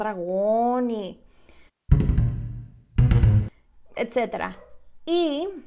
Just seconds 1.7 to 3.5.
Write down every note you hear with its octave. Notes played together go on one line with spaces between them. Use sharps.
C#3
C3
B2
A#2
B2
A#2
G#2